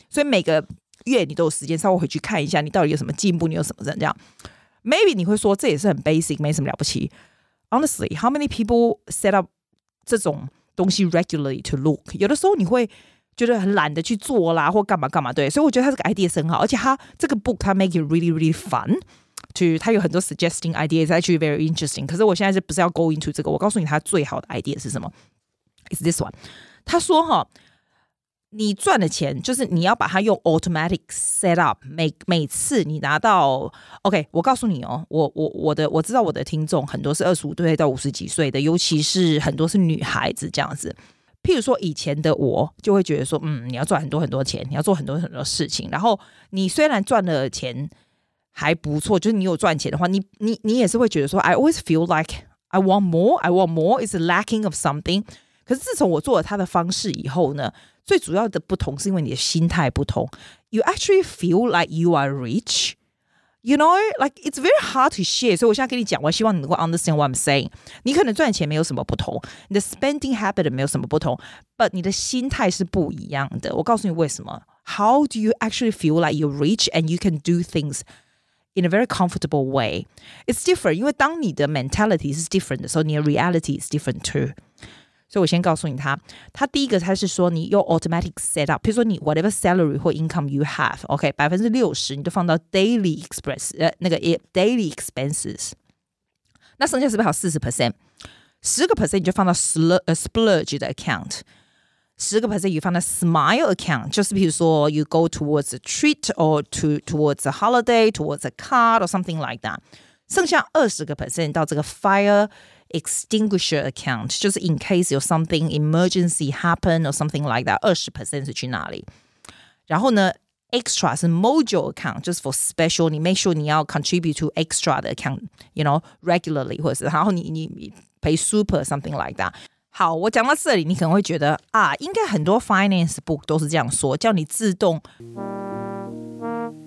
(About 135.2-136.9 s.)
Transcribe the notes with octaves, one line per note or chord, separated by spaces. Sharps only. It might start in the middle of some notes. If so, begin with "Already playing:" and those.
Already playing: A#2
G3 A#3 D#4
A#2
A#3 D#4
D#3 A#3